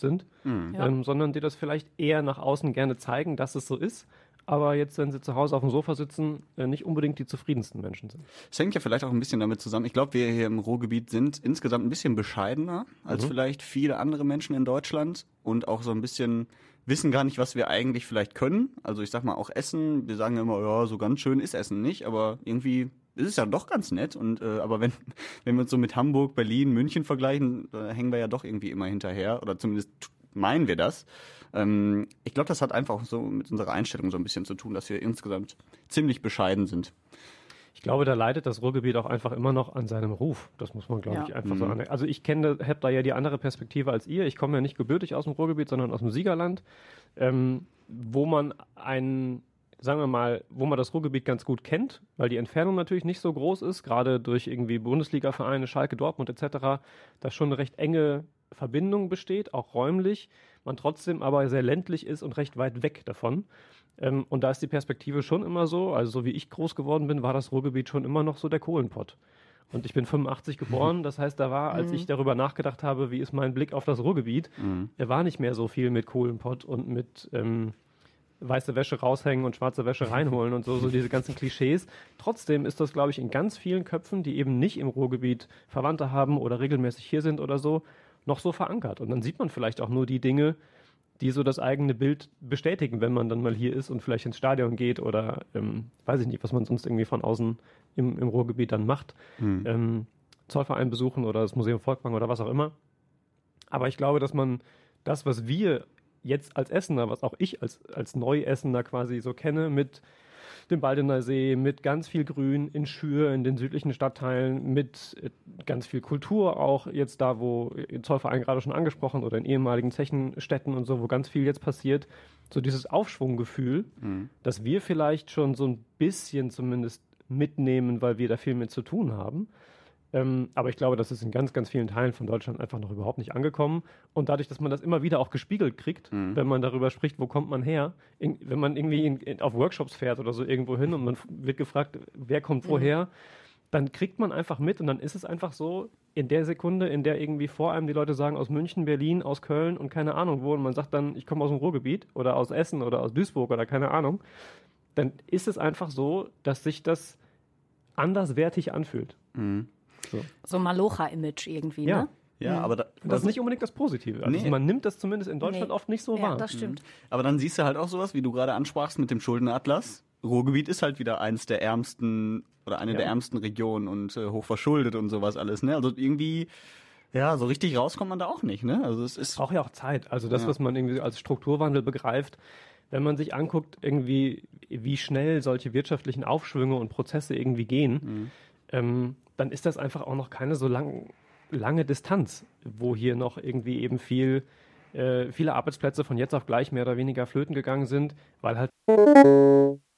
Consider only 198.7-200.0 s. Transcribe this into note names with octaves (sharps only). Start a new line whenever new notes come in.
A3
G#3
D4
C#4
C#3